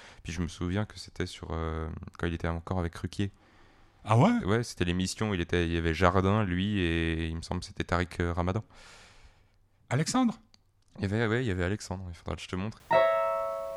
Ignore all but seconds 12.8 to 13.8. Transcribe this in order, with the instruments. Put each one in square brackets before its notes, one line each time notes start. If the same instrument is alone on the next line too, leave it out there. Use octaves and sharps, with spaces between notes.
[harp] C#5 E5 A#5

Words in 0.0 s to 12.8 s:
Puis je me souviens que c'était sur euh, quand il était encore avec Ruquier. Ah ouais? Ouais, c'était l'émission. Il était, il y avait Jardin, lui et il me semble que c'était Tariq euh, Ramadan. Alexandre? Il y avait, ouais, il y avait Alexandre, il faudra que je te montre.